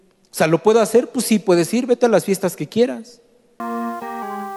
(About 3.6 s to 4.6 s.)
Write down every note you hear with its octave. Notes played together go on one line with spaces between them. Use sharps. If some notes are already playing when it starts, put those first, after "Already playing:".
Already playing: A#3 F4
A#3 G4
G#3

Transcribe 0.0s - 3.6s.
O sea, ¿lo puedo hacer? Pues sí, puedes ir, vete a las fiestas que quieras.